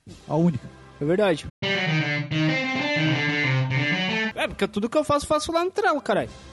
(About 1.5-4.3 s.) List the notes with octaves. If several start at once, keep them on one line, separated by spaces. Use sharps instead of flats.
G3
F#3
D#3
D3
D#3
C4
C4
C4
D4
D#3
C3
D3
D3
C3
C3
D3
F#3
A3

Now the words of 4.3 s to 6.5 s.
É, porque tudo que eu faço, faço lá no Trello, caralho.